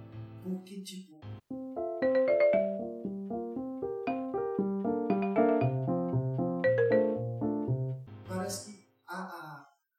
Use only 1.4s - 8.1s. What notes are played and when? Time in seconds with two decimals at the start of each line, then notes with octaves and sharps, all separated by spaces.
1.50 C4
1.76 F4 A4 E5
2.02 C4 C5
2.15 C5
2.27 F4 A4 D5 E5
2.40 D5
2.53 G3 E5
2.79 A#3 F4
3.05 G3
3.30 A#3 F4
3.56 C4
3.82 G4 A#4
4.07 C4 F5
4.34 G4 A#4
4.58 G3
4.84 A#3 D4 A4
5.10 G3 F5
5.22 F5
5.36 A#3 D4 A4 E5
5.49 E5
5.61 C3 F5
5.87 F3 C4
6.13 C3
6.38 F3 C4
6.64 A#2 C5
6.78 A#4
6.90 A3 D4 F4 A4 C5
7.15 A#2
7.41 A3 D4 F4 A4
7.67 C3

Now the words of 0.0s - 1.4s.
Porque, tipo,